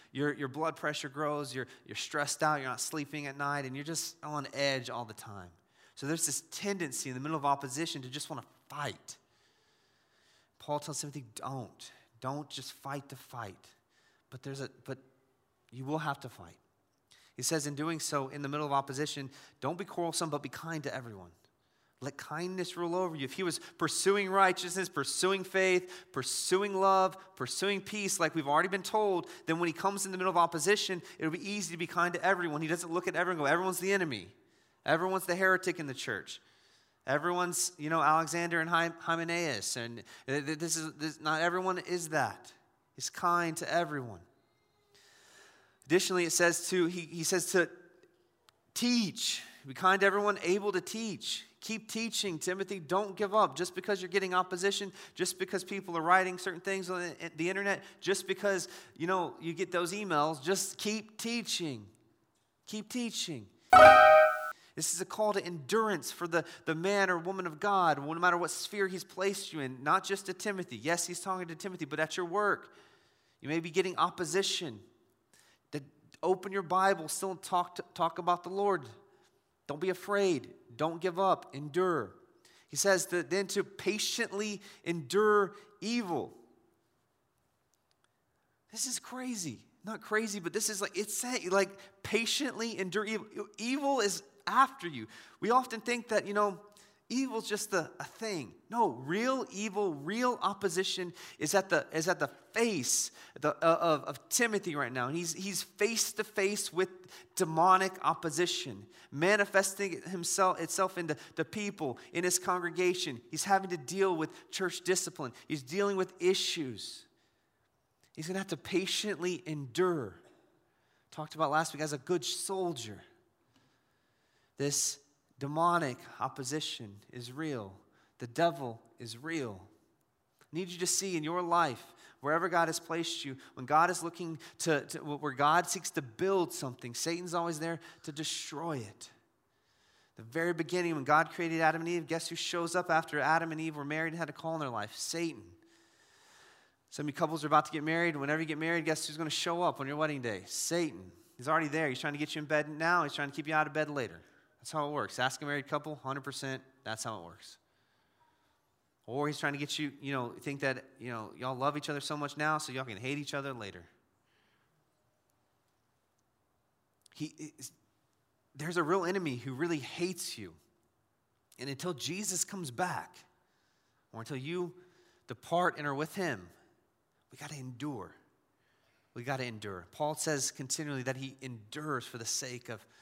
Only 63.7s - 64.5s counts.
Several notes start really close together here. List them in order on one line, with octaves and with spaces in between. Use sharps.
F#5 E6 D#5 F#6 G5